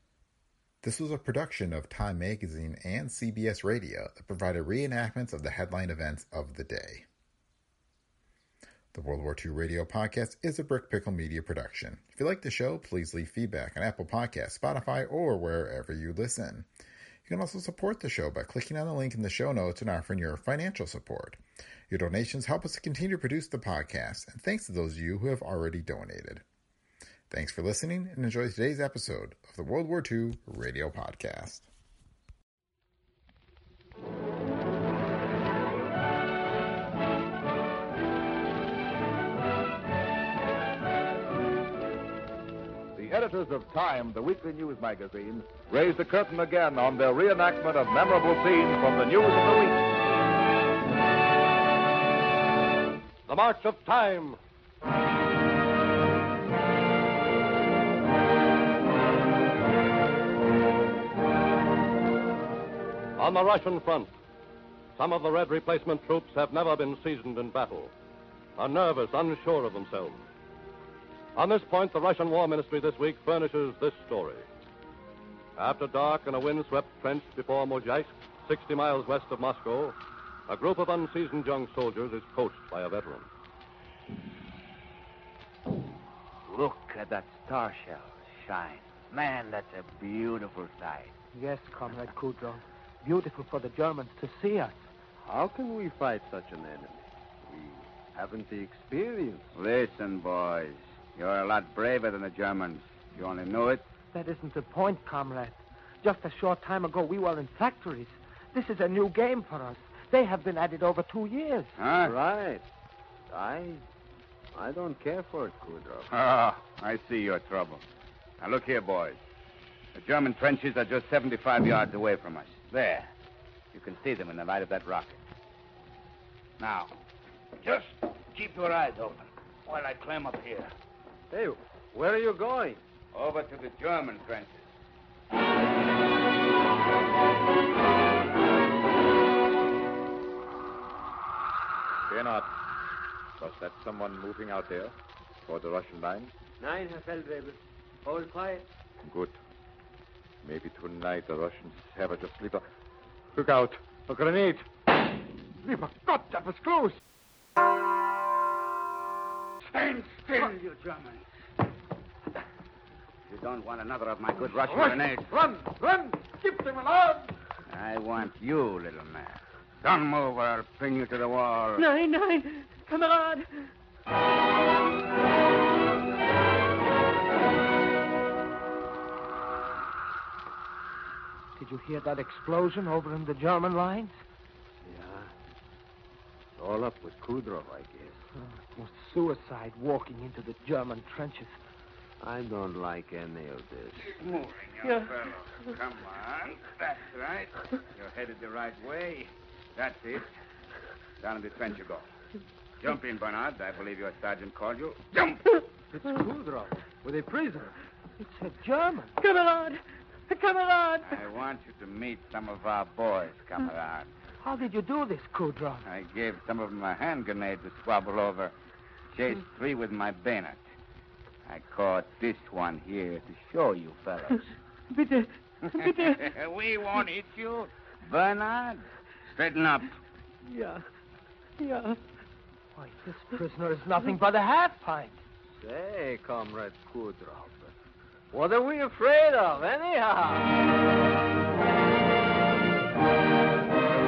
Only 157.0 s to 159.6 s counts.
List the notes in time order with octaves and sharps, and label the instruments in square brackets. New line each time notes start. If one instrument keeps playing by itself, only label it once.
[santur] G3 F4 B5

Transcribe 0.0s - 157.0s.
This was a production of Time Magazine and CBS Radio that provided reenactments of the headline events of the day. The World War II Radio Podcast is a Brick Pickle Media production. If you like the show, please leave feedback on Apple Podcasts, Spotify, or wherever you listen. You can also support the show by clicking on the link in the show notes and offering your financial support. Your donations help us to continue to produce the podcast, and thanks to those of you who have already donated. Thanks for listening and enjoy today's episode of the World War II Radio Podcast. Editors of Time, the weekly news magazine, raise the curtain again on their reenactment of memorable scenes from the news of the week. The March of Time. On the Russian front, some of the Red replacement troops have never been seasoned in battle, are nervous, unsure of themselves. On this point, the Russian War Ministry this week furnishes this story. After dark in a windswept trench before Mozhaisk, 60 miles west of Moscow, a group of unseasoned young soldiers is coached by a veteran. Look at that star shell shine. Man, that's a beautiful sight. Yes, Comrade Kudrow. Beautiful for the Germans to see us. How can we fight such an enemy? We haven't the experience. Listen, boys. You're a lot braver than the Germans. You only know it. That isn't the point, comrade. Just a short time ago, we were in factories. This is a new game for us. They have been at it over two years. Huh? Right. I I don't care for it, Kudrow. Oh, I see your trouble. Now, look here, boys. The German trenches are just 75 yards away from us. There. You can see them in the light of that rocket. Now, just keep your eyes open while I climb up here. Hey, where are you going? Over to the German trenches. Fear not. Was that someone moving out there? Toward the Russian lines? Nein, Herr Feldwebel. Hold quiet. Good. Maybe tonight the Russians have a just sleeper. Look out! A grenade! Lieber Gott, that was close!